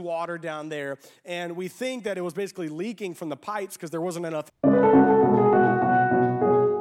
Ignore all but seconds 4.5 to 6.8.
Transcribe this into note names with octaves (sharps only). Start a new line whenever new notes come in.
C#3 G#3 D5
B4
A4
C#3 G#3 F#4
A4
B2 G#3 A4
G#4
B2 G#3 F#4
F#4
B2 F#3 F#4
B2 F#3
B2 F#3 G#4